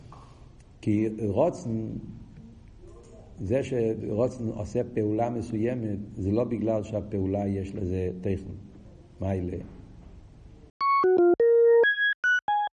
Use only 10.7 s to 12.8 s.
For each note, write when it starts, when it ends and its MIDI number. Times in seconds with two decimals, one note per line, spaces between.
10.81 11.03 85
11.04 11.17 66
11.18 11.34 65
11.40 11.83 70
11.84 12.13 92
12.24 12.39 90
12.48 12.67 80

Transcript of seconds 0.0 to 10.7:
כי רוצן, זה שרוצן עושה פעולה מסוימת, זה לא בגלל שהפעולה יש לזה טכן, מיילה.